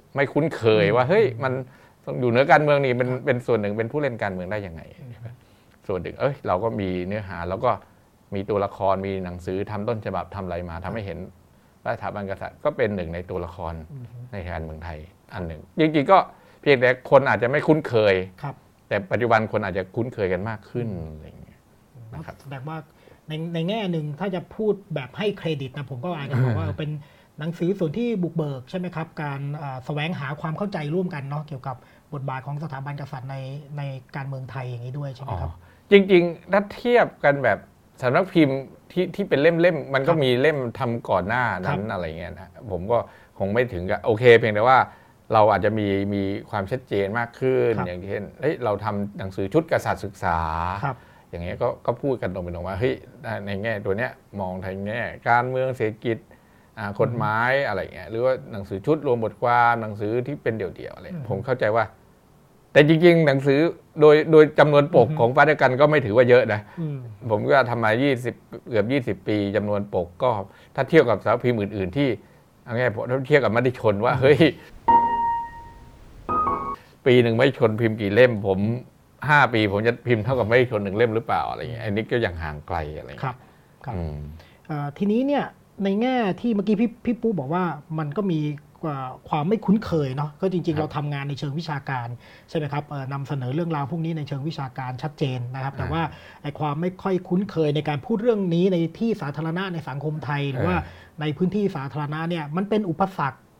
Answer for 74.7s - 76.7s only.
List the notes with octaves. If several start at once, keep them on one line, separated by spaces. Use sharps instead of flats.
A#5
D#6
C#6